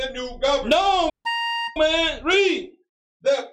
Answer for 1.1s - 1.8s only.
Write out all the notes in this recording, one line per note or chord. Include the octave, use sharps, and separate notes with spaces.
A#5